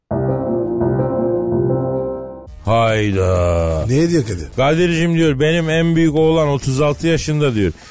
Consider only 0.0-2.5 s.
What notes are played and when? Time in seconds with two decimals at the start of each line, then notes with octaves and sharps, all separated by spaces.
0.11 C2
0.28 C4
0.46 A#2
0.63 F3
0.81 C2
0.99 C4
1.16 A#2
1.33 F3
1.52 C2
1.69 C4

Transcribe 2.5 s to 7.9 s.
Hayda. Ne diyor Kadir? Kadir'cim diyor benim en büyük oğlan 36 yaşında diyor.